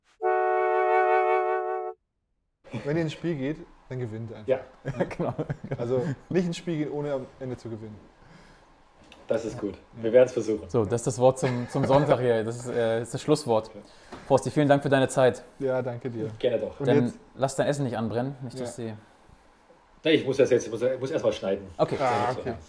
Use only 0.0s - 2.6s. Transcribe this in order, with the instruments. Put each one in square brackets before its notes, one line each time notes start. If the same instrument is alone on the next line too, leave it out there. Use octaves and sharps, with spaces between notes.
[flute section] F#4 A4 D#5 F#5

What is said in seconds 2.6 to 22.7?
wenn ihr ins Spiel geht, dann gewinnt einfach. Ja, genau. Also nicht ins Spiel gehen, ohne am Ende zu gewinnen. Das ist gut. Wir werden es versuchen. So, das ist das Wort zum, zum Sonntag hier. Das ist, äh, das ist das Schlusswort. Forsti, vielen Dank für deine Zeit. Ja, danke dir. Gerne doch. Und Dann jetzt- lass dein Essen nicht anbrennen. Nicht, dass Ja. die. Nee, ich muss das jetzt, ich muss, ich muss erstmal schneiden. Okay, Ah, okay.